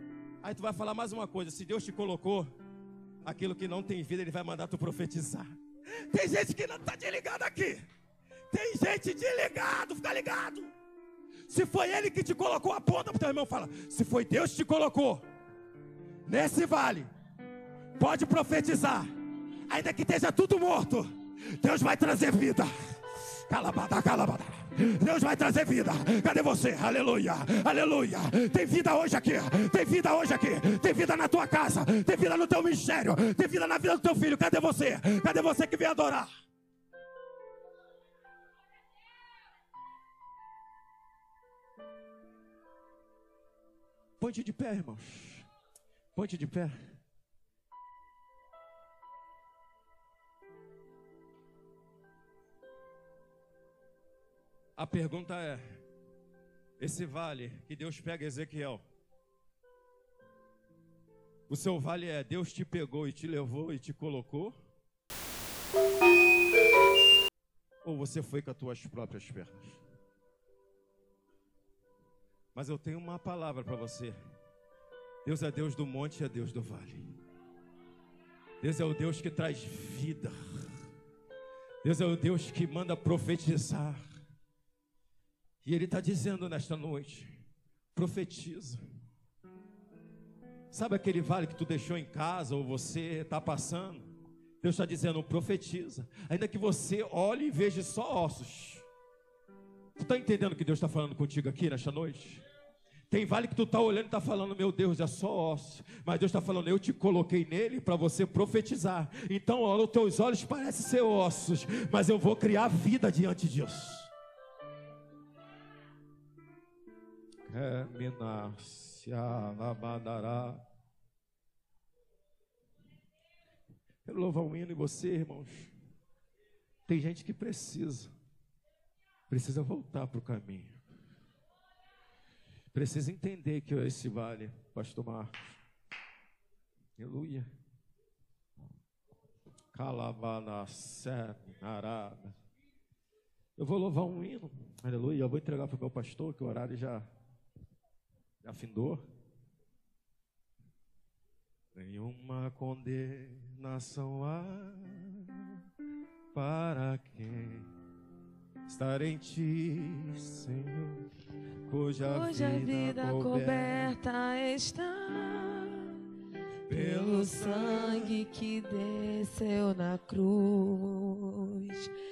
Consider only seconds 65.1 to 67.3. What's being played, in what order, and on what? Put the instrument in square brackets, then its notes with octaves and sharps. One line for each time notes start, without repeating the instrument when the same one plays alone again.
[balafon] G4 E5
[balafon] F4 F#5 A#5 [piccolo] D#7
[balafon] A4 A#4 E5 [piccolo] D7
[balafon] G4 C#5 B5
[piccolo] F7